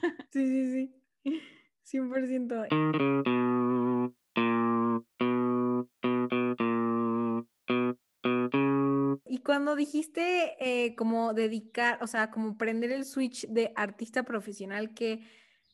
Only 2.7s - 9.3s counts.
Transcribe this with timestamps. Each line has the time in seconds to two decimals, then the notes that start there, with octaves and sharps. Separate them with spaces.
2.72 D#3
2.94 D#3
3.00 C#3
3.26 B2
4.37 A#2
5.21 B2
6.04 B2
6.32 B2
6.60 A#2
7.70 B2
8.25 B2
8.54 C#3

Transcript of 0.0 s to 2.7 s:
sí, sí, sí. 100%.